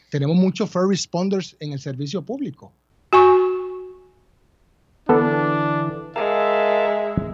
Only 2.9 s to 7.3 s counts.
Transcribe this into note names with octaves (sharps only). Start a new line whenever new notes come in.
F#4 G#5 C#6
D3 E3 B3 D4 A4
G#3 A#4 E5 F5 A5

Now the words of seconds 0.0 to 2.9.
Tenemos muchos first responders en el servicio público.